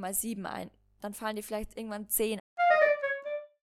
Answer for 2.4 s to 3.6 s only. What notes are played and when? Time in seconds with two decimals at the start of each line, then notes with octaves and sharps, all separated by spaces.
2.59 F5
2.70 D#5
2.81 D5
3.03 C#5
3.25 D5